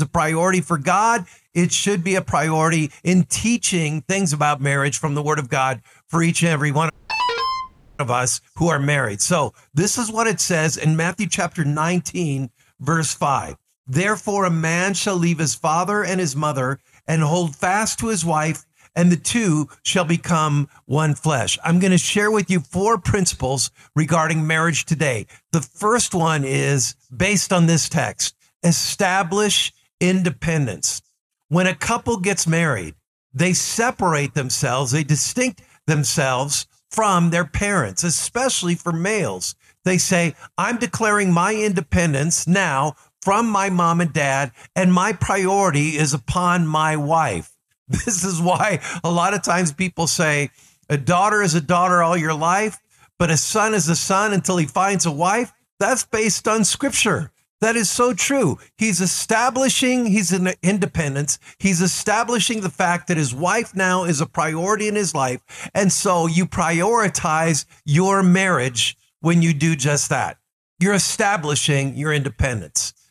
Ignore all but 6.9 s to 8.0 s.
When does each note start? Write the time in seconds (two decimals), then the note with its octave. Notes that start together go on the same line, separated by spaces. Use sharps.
7.11 A5
7.20 B5
7.29 A#4
7.38 C6